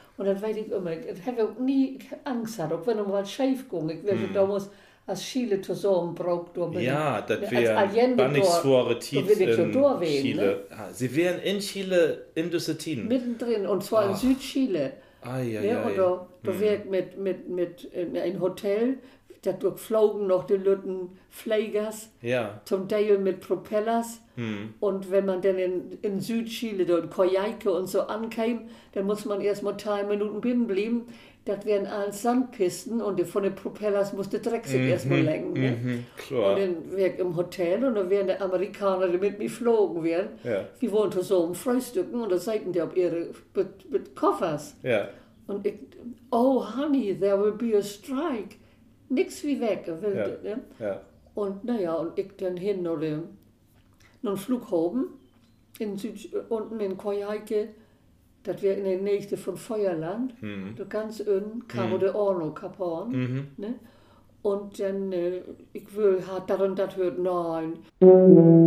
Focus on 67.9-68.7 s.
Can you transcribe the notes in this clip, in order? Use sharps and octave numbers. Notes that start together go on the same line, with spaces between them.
F#3
E3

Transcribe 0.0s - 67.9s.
Und das weiß ich immer. Ich habe auch nie Angst gehabt, auch wenn noch mal schief ging. Ich wäre Mhm. damals als Chile zusammenbraucht. Ja, das wäre Bannigsvore Tiet in Chile. Ne? Ah, sie wären in Chile in Düsseldorf. Mittendrin, und zwar Ach. in Südchile. Ah, ja, ja, und da, da hm. wird mit, mit, mit in ein Hotel da durchflogen noch die Lütten Fliegers, ja. zum Teil mit Propellers. Hm. Und wenn man dann in, in Südchile, dort in Koyaike und so ankam, dann muss man erst mal drei Minuten binnen bleiben. Das wären alles Sandpisten und von den Propellers musste Drecksig mhm. erstmal lenken. Ne? Mhm, klar. Und dann wäre ich im Hotel und dann wären die Amerikaner, die mit mir geflogen wären, ja. die wollten so um Frühstücken und da seiten die auf ihre mit, mit Koffers. Ja. Und ich, oh honey, there will be a strike nichts wie weg. Wilde, ja. Ne? Ja. Und naja, und ich dann hin oder nun Flughafen in Süd, unten in Koyaike, das wäre in der Nähe von Feuerland, mhm. ganz unten kam mhm. der Orno Kapan. Mhm. Ne? Und dann, äh, ich will, hat das und das hört, nein.